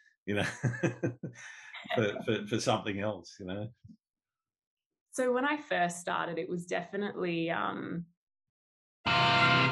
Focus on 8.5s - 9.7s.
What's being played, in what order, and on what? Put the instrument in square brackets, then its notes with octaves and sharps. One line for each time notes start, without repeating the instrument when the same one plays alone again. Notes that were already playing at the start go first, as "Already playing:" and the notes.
[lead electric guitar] C3 E3 [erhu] F5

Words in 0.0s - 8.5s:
you know, for, for, for something else, you know? So when I first started, it was definitely, um,